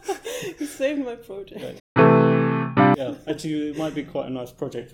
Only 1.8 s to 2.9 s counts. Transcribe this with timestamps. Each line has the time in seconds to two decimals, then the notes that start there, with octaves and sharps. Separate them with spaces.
1.96 C3 E3 A3
2.77 C3 G3 D4 F4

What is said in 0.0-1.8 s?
you saved my project.